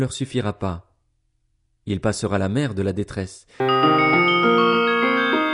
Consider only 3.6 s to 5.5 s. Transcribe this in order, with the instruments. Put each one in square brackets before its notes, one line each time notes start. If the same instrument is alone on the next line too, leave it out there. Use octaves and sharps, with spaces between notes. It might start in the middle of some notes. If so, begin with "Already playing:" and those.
Already playing: [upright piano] C3
[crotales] D#6
[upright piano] D#3 [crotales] D#6
[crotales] C#7
[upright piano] F3 [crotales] C#7
[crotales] G7
[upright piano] A#3 [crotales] F6
[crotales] C#6
[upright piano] A#3 [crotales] D#6
[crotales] G#6
[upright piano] C4 [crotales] C7
[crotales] G6
[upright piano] D#4 [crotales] G#6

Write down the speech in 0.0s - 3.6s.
leur suffira pas. Il passera la mer de la détresse,